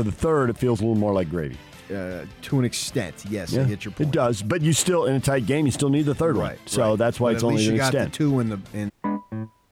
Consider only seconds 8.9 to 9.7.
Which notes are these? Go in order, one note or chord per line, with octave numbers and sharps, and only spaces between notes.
G#3 B3 D4 B5
A2